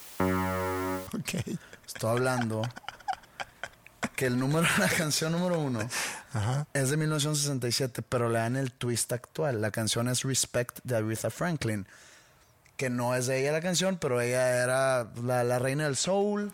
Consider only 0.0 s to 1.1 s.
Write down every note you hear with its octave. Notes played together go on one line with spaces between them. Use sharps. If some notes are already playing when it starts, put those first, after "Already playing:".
F#2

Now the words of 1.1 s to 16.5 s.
Ok. Estoy hablando que el número, la canción número uno Ajá. es de 1967, pero le dan el twist actual. La canción es Respect de Aretha Franklin. Que no es de ella la canción, pero ella era la, la reina del soul.